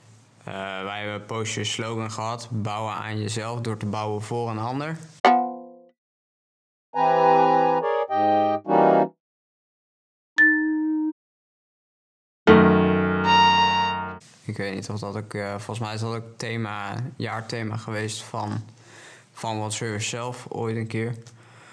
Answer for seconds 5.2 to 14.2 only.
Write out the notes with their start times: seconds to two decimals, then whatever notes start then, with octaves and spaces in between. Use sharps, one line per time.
5.25 F3 B3 F#5
6.95 E3 C4 G4 B4 G#5 A#5
7.82 G#4 A#4 C#5 D5
8.10 G#2 G4 D#5 G5
8.67 E3 G3 A#3 C#4 D#4 F#4
10.38 D#4 A6
12.47 F#2 D#3 A3
13.26 A#5